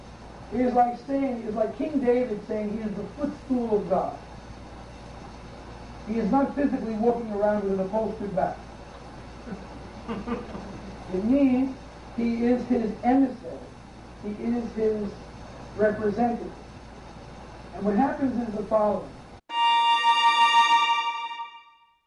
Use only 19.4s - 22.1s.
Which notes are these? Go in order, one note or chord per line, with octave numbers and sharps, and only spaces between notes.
A#5 D6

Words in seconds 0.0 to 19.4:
It is like saying, it is like King David saying he is the footstool of God. He is not physically walking around with an upholstered back. it means he is his emissary. He is his representative. And what happens is the following.